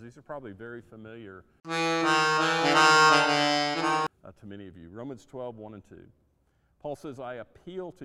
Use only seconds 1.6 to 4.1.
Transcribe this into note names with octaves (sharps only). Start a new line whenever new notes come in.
E3
D#3
E3
D3
D#3
D3
D3
E3
D#3